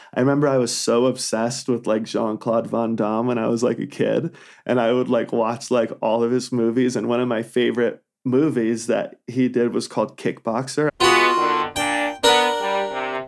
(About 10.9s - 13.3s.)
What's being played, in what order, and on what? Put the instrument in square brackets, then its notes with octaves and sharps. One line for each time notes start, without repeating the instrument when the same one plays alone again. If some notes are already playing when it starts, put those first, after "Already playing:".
[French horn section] G#3 B3 [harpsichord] F4 F#4
[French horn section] D3 D#3 B3
[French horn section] A#2 D4 [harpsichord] G5
[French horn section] B3 [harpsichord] D4 A#4 F#5
[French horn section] G3
C3